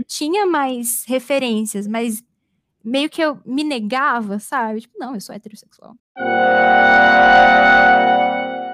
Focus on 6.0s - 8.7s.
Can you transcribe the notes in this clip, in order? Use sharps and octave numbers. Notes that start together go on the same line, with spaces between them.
A#2 G3 C4 F#5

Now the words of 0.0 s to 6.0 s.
tinha mais referências, mas meio que eu me negava, sabe? Tipo, não, eu sou heterossexual.